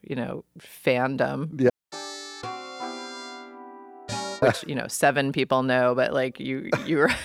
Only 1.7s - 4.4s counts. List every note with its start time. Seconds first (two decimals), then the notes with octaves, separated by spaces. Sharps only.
1.92 D4 G4 A4 G#5
2.43 C4 F#4 F5
2.80 B3 E4 G4
4.09 G3 C#4 A#4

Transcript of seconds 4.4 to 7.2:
which you know seven people know, but like you you were